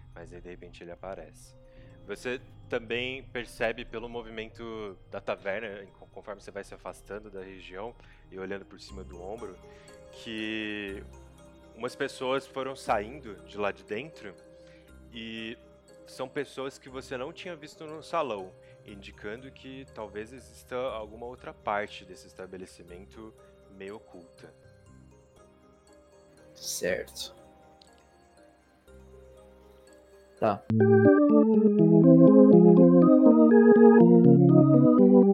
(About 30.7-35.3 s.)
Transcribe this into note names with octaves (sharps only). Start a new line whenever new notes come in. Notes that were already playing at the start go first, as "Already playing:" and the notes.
Already playing: A2
G4
D4
A3
G#3
E3
C4
G#3
F3
C4
D#4
A#3
G#4
A#3
F3
C#3
D#4
B3
G3